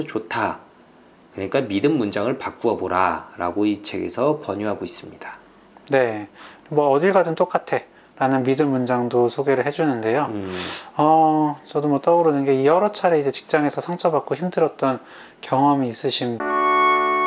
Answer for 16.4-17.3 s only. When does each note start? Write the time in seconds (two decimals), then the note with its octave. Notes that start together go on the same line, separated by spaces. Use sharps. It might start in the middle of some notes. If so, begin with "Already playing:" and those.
Already playing: A3 D4 F#4
16.51 C#6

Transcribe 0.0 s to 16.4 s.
좋다. 그러니까 믿음 문장을 바꾸어 보라 라고 이 책에서 권유하고 있습니다. 네. 뭐 어딜 가든 똑같아. 라는 믿음 문장도 소개를 해주는데요. 음, 어, 저도 뭐 떠오르는 게 여러 차례 이제 직장에서 상처받고 힘들었던 경험이 있으신